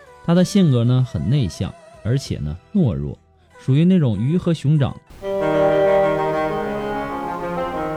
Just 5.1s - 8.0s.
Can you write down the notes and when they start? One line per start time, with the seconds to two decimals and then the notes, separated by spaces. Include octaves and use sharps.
5.23 G3
5.39 D#3
5.54 G3
5.69 G3
5.85 D#3
6.02 D#3
6.16 D#3
6.33 D#3
6.48 G#3
6.64 C#3
6.79 G#3
6.94 C#4
7.10 F3
7.26 F3
7.42 F3
7.57 C4
7.72 D#3